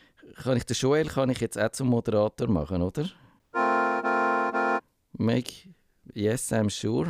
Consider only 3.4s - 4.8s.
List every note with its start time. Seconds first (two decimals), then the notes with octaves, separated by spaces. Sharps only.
3.54 A3 C4 F4 A#4
4.02 A3 C4 F4 A#4
4.52 A3 C4 F4 A#4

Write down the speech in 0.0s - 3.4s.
kann ich den Joel kann ich jetzt auch zum Moderator machen, oder?